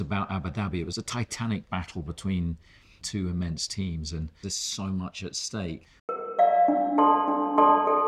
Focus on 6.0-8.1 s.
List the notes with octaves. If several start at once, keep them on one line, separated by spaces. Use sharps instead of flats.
A#4
D5 F5
D4
A4 D5 A5 C6
D4
A4 D5 A5 C6
A4